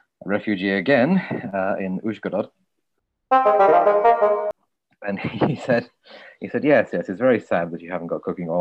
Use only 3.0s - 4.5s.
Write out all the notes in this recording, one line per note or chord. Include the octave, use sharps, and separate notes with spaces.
C4
G#3
G3
D#3
F3
G#3
A#3
G#3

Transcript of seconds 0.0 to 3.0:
refugee again uh, in Uzhgorod.